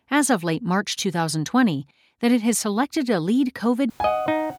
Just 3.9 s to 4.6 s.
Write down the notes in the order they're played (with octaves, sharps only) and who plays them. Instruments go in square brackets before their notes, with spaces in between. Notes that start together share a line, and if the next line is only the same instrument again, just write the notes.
[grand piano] G#5
[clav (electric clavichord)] D#5 [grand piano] F#5
[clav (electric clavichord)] D#4